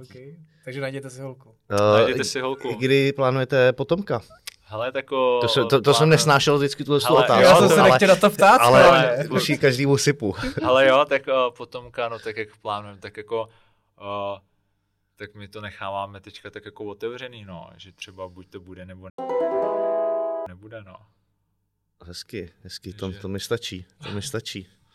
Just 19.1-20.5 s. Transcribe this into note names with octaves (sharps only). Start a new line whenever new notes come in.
C4
B4
E4
G4
G#3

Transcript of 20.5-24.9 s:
nebude, no. Hezky, hezky, to, to mi stačí, to mi stačí.